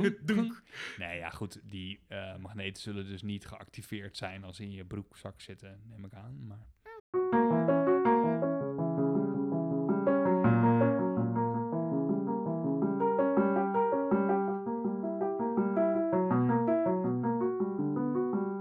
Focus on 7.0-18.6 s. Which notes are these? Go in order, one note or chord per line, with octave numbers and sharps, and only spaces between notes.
F#4
A#3
E3
C#4
F#4
A#3
E3
C#4
C#3
E3
C#3
G3
C#3
E3
C#3
G3
C#4
F#3
A#2
A#3
C#4
F#3
A#2
A#3
A#3
E3
C#3
G3
A#3
E3
C#3
G3
A#4
C#4
G3
G4
A#4
C#4
G3
G4
G4
A#3
G3
E4
G4
A#3
G3
E4
E4
F#3
B2
A#3
E4
F#3
B2
A#3
F#4
G3
D3
B3
F#4
G3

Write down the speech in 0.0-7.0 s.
Doenk. Nee, ja, goed. Die eh, magneten zullen dus niet geactiveerd zijn als ze in je broekzak zitten, neem ik aan. Maar